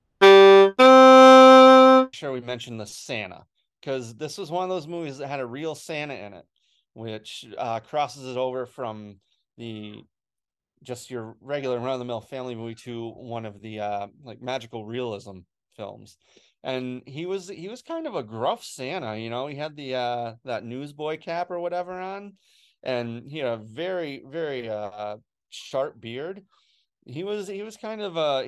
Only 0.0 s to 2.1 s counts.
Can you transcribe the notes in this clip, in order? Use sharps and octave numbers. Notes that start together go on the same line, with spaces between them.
G3
C4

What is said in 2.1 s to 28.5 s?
sure we mention the Santa because this was one of those movies that had a real Santa in it, which uh, crosses it over from the just your regular run of the mill family movie to one of the uh, like magical realism films. And he was he was kind of a gruff Santa, you know. He had the uh, that newsboy cap or whatever on, and he had a very very uh, sharp beard he was he was kind of a